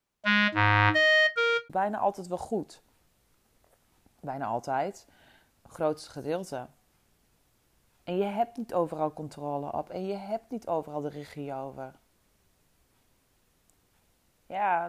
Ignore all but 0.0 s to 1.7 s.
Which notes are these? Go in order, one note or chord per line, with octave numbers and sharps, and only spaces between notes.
G#3
G#2
D#5
A#4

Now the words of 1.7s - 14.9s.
bijna altijd wel goed. Bijna altijd. Grootste gedeelte. En je hebt niet overal controle op. En je hebt niet overal de regie over ja,